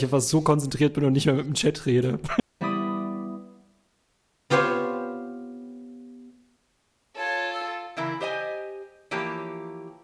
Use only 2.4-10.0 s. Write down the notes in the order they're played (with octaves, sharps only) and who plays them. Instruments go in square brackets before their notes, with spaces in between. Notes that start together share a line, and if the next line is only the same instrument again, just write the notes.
[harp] G3 B3 E4 D5 B5 D#6
[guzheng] B3 F4 G4 C5 C#5
[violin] F4 A4 [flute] C#5
[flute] E6
[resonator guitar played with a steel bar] C#3 E3 E4 A#4
G4 C5 D#5 G#5
E3 F3 A#3 G4 C#5